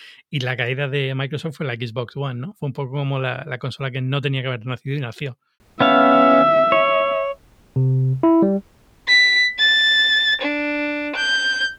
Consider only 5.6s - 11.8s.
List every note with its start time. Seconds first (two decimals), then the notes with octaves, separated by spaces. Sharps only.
5.81 B3 C#4 E5 F5
6.72 C#5
7.76 C3
8.23 E4
8.42 G3
9.07 B6
9.59 A6
10.41 D4
11.16 G6